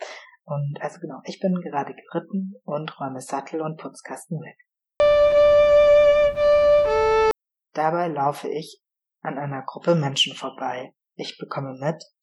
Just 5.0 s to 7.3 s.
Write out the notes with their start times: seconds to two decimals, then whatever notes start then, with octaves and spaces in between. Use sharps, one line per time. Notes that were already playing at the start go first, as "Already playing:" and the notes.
Already playing: D5
5.34 D5
6.38 D5
6.88 A4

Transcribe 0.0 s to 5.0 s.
Und also genau, ich bin gerade geritten und räume Sattel und Putzkasten weg.